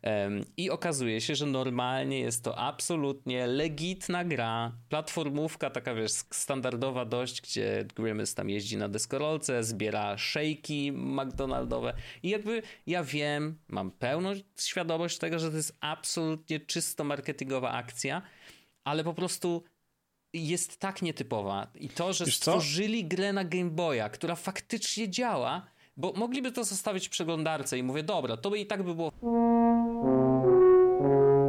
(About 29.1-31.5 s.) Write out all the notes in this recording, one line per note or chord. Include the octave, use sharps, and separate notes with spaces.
A#3
C3
F#4
C#3